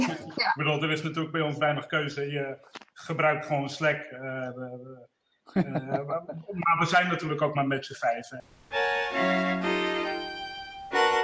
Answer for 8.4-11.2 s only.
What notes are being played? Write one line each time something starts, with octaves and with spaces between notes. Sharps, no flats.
A#4 C#5 F#5 G#5 A5
F#3 C#4 E4 F#4 C#5 F5
D#4 F4 G4 A4 D#5
G5
D4 F#4 A#4 B4 F#5 A5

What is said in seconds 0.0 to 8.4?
ik bedoel, er is natuurlijk bij ons weinig keuze. Je gebruikt gewoon Slack. Uh, uh, maar we zijn natuurlijk ook maar met z'n vijven.